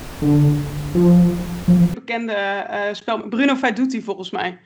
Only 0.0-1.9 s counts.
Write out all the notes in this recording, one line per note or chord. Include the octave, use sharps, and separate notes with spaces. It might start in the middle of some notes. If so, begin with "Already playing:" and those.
D3
F3
F3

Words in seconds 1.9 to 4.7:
bekende eh, spel. Bruno Faiduti volgens mij.